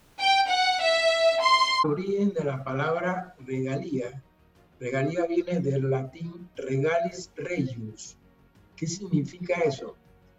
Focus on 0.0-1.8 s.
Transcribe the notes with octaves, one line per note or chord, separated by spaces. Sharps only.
G5
F#5
E5
C6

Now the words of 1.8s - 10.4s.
origen de la palabra regalía, regalía viene del latín regalis regius. ¿Qué significa eso?